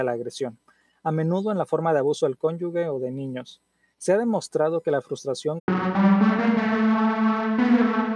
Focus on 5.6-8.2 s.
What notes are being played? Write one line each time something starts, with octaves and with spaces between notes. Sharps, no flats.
F#3
G3
A3
A#3
A3
B3
A#3
A3